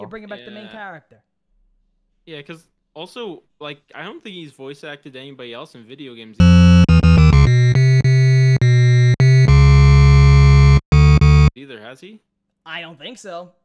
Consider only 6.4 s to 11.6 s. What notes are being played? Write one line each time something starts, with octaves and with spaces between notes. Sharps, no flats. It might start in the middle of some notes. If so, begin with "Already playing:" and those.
Already playing: F2 F3
E2 E3
E2 E3
D#2 D#3
C#2 C#3
B2
C3
C3
B2
C3
C#2 C#3
D2 D3
D2 D3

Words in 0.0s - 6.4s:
You're bringing back the main character. Yeah, because also like I don't think he's voice acted anybody else in video games